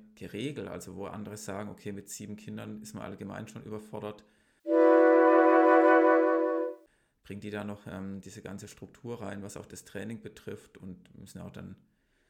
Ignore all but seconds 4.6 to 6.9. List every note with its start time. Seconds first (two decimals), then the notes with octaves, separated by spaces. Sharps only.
4.66 E4 F#4 B4 D5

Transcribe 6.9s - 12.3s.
bringen die da noch ähm, diese ganze Struktur rein, was auch das Training betrifft und müssen auch dann